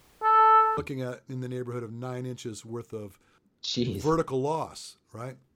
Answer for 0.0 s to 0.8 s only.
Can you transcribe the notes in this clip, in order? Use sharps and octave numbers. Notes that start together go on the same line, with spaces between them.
A4